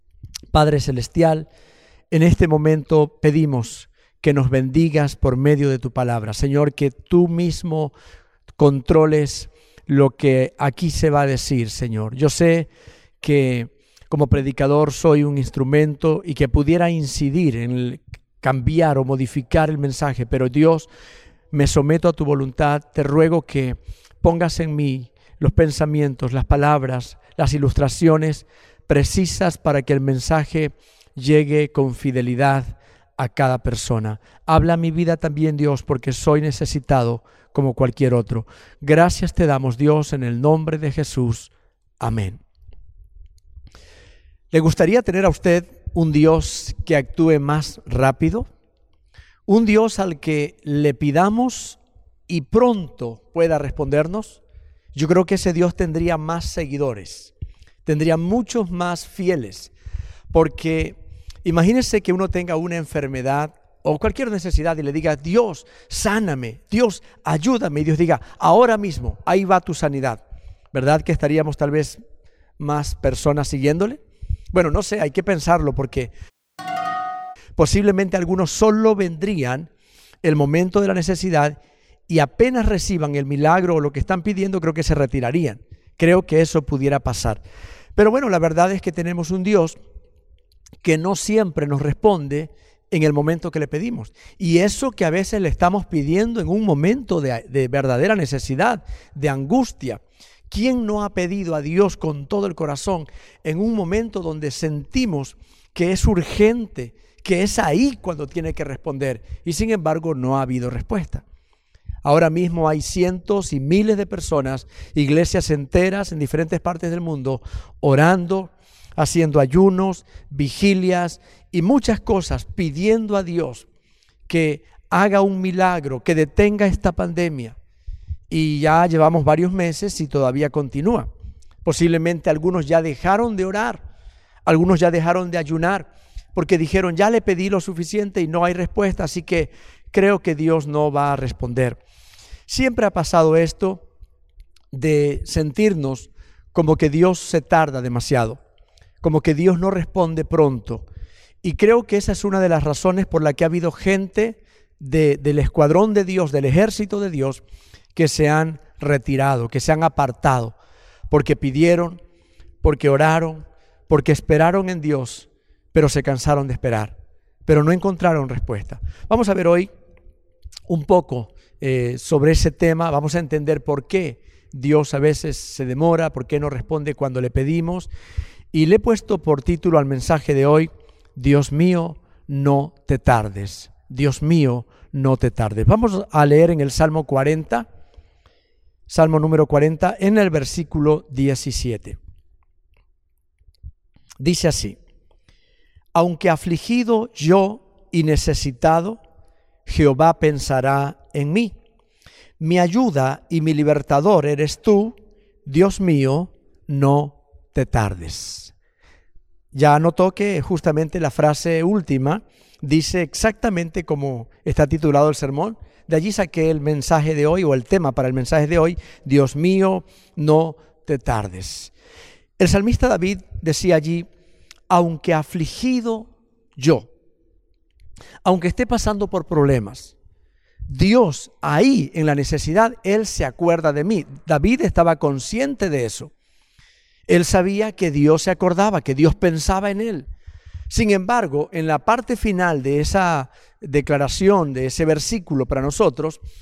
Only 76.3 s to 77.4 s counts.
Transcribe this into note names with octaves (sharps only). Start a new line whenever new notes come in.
F#4
F5
D#5
F#4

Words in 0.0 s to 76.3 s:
Padre Celestial, en este momento pedimos que nos bendigas por medio de tu palabra. Señor, que tú mismo controles lo que aquí se va a decir, Señor. Yo sé que como predicador soy un instrumento y que pudiera incidir en cambiar o modificar el mensaje, pero Dios, me someto a tu voluntad, te ruego que pongas en mí los pensamientos, las palabras, las ilustraciones precisas para que el mensaje llegue con fidelidad a cada persona. Habla mi vida también, Dios, porque soy necesitado como cualquier otro. Gracias te damos, Dios, en el nombre de Jesús. Amén. ¿Le gustaría tener a usted un Dios que actúe más rápido? Un Dios al que le pidamos y pronto pueda respondernos, yo creo que ese Dios tendría más seguidores, tendría muchos más fieles, porque imagínese que uno tenga una enfermedad o cualquier necesidad y le diga, Dios, sáname, Dios, ayúdame, y Dios diga, ahora mismo, ahí va tu sanidad. ¿Verdad que estaríamos tal vez más personas siguiéndole? Bueno, no sé, hay que pensarlo porque